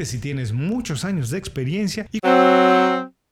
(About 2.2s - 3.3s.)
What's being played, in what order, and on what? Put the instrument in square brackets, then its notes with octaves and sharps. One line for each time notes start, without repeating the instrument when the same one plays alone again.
[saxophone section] F#3 C4